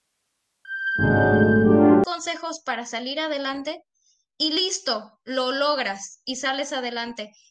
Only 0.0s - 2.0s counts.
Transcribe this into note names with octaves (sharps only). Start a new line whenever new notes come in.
G6
G#1 A#2 D3 F#3 G#3
A3
F#3 D4 F4 G4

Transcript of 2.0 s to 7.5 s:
consejos para salir adelante y listo, lo logras y sales adelante.